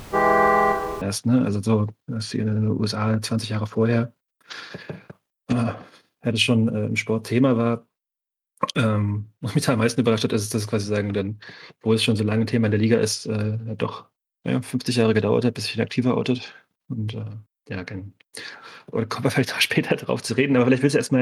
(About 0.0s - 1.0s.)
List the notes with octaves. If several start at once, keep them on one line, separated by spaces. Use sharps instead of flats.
E3 G#3 G4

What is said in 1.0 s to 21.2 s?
erst, ne? Also so, das in den USA 20 Jahre vorher. Äh, ja, das schon äh, im Sport Thema war. Ähm, was mich da am meisten überrascht hat, ist, dass quasi sagen, dann, wo es schon so lange Thema in der Liga ist, äh, hat doch ja, 50 Jahre gedauert hat, bis sich ein Aktiver outet. Und äh, ja, kein, oder kommen wir vielleicht auch später darauf zu reden, aber vielleicht willst du erstmal